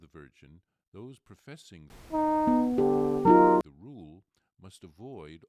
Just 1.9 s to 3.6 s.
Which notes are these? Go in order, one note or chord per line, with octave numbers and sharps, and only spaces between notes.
D#4
B3
D3 G4
F#3 D#4 F4 A#4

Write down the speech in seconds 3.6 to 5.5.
the rule must avoid